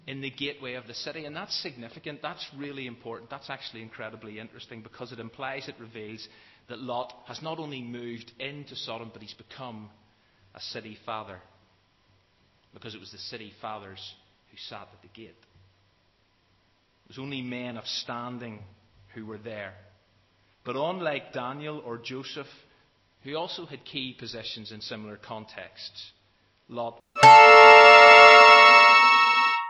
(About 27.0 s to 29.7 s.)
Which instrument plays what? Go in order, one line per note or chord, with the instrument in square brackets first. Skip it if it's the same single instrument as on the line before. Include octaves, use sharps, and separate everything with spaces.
[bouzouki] A4 [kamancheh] D5 F5 [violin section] A#5 C#6 E6